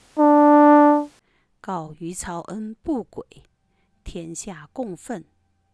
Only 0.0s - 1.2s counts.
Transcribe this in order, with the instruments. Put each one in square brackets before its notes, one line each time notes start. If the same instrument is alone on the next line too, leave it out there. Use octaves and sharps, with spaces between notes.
[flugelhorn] D4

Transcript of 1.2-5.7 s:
告于朝恩不轨，天下共愤。